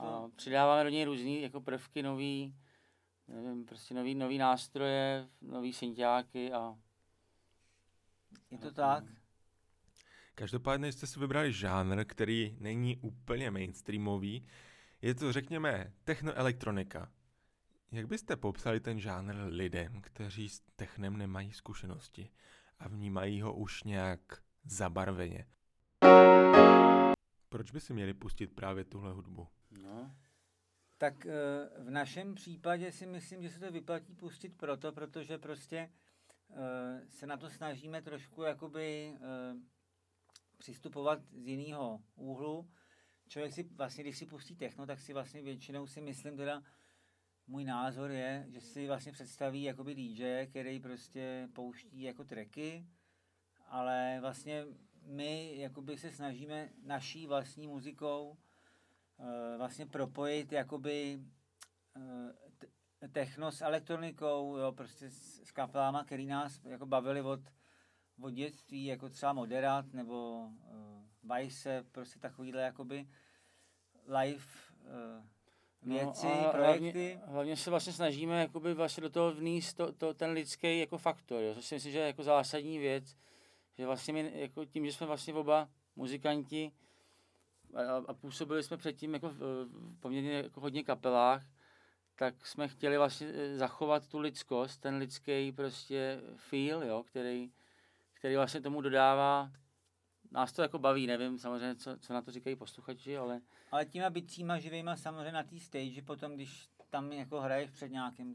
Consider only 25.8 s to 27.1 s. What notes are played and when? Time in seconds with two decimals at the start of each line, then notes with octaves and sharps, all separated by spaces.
26.02 F#3 C#4 F#4 A#4
26.53 F#3 A#3 C#4 G#4 D#5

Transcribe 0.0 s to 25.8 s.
a přidáváme do něj různý jako prvky nový, nevím, prostě nový, nový nástroje, nový synťáky a... Je to tak? Každopádně jste si vybrali žánr, který není úplně mainstreamový. Je to, řekněme, technoelektronika. Jak byste popsali ten žánr lidem, kteří s technem nemají zkušenosti a vnímají ho už nějak zabarveně?